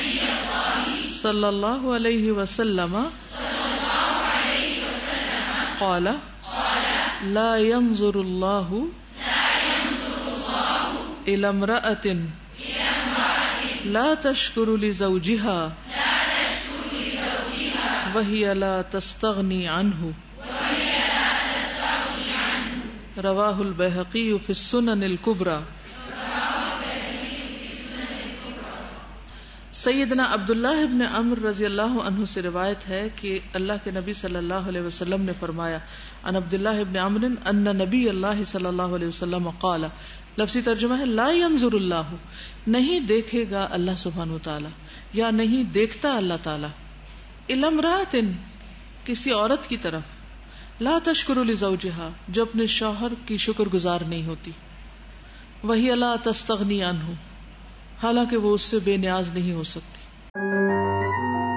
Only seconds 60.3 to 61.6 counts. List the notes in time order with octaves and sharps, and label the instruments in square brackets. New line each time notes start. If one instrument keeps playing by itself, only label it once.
[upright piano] G3 [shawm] G#5
[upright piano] G3
[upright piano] G2 [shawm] A#5
[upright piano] G2
[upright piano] G#3 [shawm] B5
[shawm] A#5
[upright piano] B2
[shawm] A#5
[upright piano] F4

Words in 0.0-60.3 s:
صلی اللہ علیہ وسلم. قال، لا ينظر الله الى امرأة لا تشكر لزوجها وهي لا تستغني عنه. رواه البيهقي في السنن الكبرى. سیدنا عبداللہ ابن امر رضی اللہ عنہ سے روایت ہے کہ اللہ کے نبی صلی اللہ علیہ وسلم نے فرمایا ان عبداللہ ابن عمر ان نبی اللہ صلی اللہ علیہ وسلم قال، لفظی ترجمہ ہے، لا ينظر اللہ، نہیں دیکھے گا اللہ سبحانہ وتعالی یا نہیں دیکھتا اللہ تعالی۔ علم الامرات کسی عورت کی طرف۔ لا تشکر لزوجها جو اپنے شوہر کی شکر گزار نہیں ہوتی۔ وہی اللہ تستغنی عنہ۔ حالانکہ وہ اس سے بے نیاز نہیں ہو سکتی۔